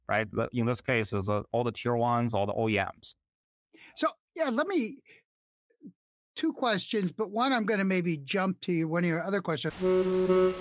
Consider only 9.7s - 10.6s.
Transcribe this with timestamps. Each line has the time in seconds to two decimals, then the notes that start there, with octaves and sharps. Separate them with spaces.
9.79 F#3
10.04 F#3
10.28 F#3